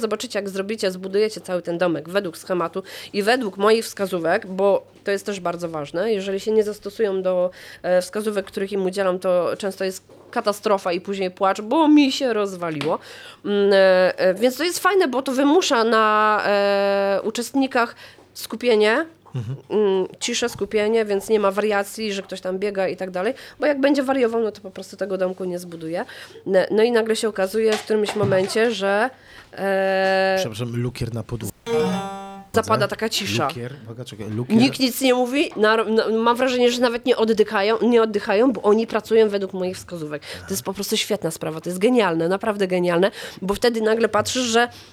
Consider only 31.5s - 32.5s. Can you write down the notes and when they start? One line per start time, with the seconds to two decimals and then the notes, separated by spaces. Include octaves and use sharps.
31.67 A#3
31.73 D#3
31.80 F#3
31.86 G#3
31.93 G3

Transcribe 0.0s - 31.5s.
Zobaczycie, jak zrobicie, zbudujecie cały ten domek według schematu i według moich wskazówek, bo to jest też bardzo ważne. Jeżeli się nie zastosują do e, wskazówek, których im udzielam, to często jest katastrofa i później płacz, bo mi się rozwaliło. Mm, e, e, Więc to jest fajne, bo to wymusza na uczestnikach skupienie, mm, ciszę, skupienie, więc nie ma wariacji, że ktoś tam biega i tak dalej, bo jak będzie wariował, no to po prostu tego domku nie zbuduje. No, no i nagle się okazuje w którymś momencie, że e, Przepraszam, lukier na podłodze.